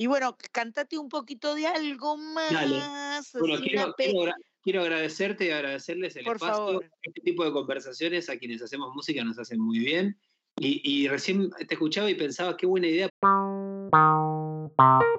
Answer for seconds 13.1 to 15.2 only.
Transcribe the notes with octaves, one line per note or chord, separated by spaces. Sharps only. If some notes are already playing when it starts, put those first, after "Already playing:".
G3
D#3
C3
A#4